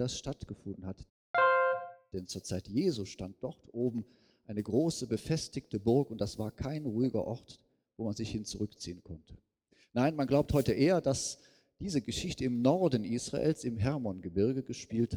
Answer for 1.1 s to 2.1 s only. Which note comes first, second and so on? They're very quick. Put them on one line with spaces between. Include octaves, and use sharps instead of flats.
F5 C5 C6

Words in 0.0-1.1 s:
das stattgefunden hat.